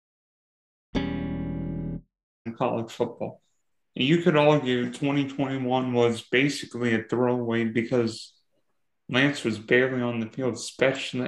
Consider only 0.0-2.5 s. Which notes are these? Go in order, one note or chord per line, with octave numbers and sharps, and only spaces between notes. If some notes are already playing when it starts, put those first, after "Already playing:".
E1 E2 G3 C#4